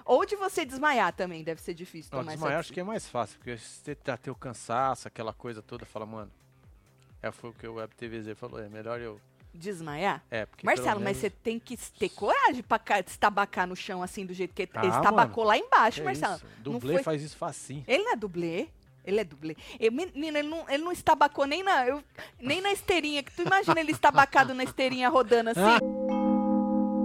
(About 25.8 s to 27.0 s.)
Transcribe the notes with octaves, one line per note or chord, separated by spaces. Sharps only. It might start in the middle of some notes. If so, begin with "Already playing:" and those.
Already playing: G#3 B3 D#4 C5
G#3 B3 D#4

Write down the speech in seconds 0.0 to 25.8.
Ou de você desmaiar também, deve ser difícil Não, tomar desmaiar acho que é mais fácil, porque você já tem o cansaço, aquela coisa toda, fala, mano. É, foi o que o Web TVZ falou, é melhor eu. Desmaiar? É, porque. Marcelo, pelo mas você menos- tem que ter coragem pra ca- estabacar no chão assim, do jeito que ele Ah, estabacou lá embaixo, Marcelo. isso? Dublê foi- faz isso facinho. Ele não é dublê. Ele é dublê. Eu, menina, ele não, ele não estabacou nem na, eu- nem na esteirinha. Que tu imagina ele estabacado na esteirinha rodando assim, Ah.